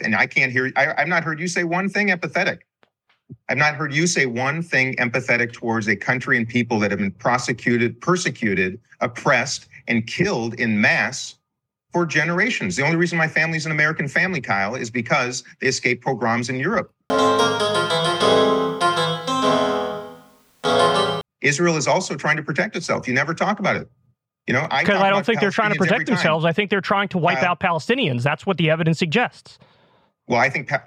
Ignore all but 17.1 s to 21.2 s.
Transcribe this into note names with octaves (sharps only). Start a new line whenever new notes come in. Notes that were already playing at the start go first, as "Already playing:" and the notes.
Already playing: F2 C#3 F3 G#3
C4
A#3 A#4
G#3 G#4
F3 F4
E3 E4
F3 F4
F2 E3 G3 G#3 G#4
F3 F4
E3 E4
C4
E2 E3 G#3
E2 C#3 E3 C#4
F3 F4
G3 G4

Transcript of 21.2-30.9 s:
Israel is also trying to protect itself. You never talk about it. You know, because I, I, don't think they're trying to protect themselves. I think they're trying to wipe uh, out Palestinians. That's what the evidence suggests. Well, I think